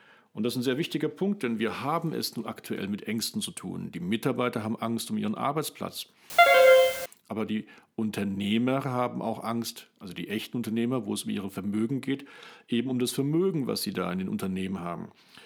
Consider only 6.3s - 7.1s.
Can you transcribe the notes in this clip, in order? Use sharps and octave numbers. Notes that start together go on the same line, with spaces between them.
F5
C#5
C5